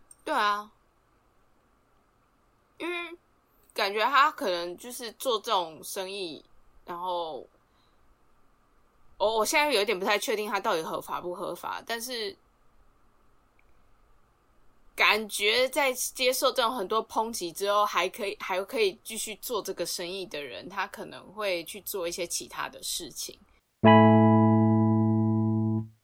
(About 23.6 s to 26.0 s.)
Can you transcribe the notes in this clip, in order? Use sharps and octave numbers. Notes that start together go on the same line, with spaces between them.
A2 A3 E4 G#5 B5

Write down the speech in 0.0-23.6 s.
对啊，因为感觉他可能就是做这种生意，然后我我现在有点不太确定他到底合法不合法，但是。感觉在接受这种很多抨击之后，还可以还可以继续做这个生意的人，他可能会去做一些其他的事情。